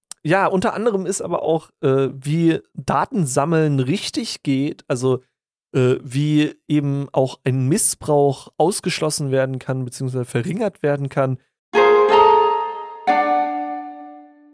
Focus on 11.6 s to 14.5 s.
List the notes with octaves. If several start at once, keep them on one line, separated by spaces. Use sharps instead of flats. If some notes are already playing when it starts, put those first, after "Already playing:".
F4 G#4 A#4 C5
G#4 A4 D#5 A#5
D4 D5 F#5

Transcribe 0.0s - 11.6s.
ja, unter anderem ist aber auch, äh, wie Datensammeln richtig geht, also äh, wie eben auch ein Missbrauch ausgeschlossen werden kann, beziehungsweise verringert werden kann.